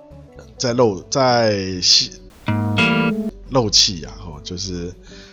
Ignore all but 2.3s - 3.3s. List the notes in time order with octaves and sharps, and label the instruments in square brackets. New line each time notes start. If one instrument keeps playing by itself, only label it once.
[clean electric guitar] G#2 [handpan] A#3
[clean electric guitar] E3 G3 A#3 [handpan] A3
[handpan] A3
G#3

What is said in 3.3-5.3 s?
漏气啊，哦，就是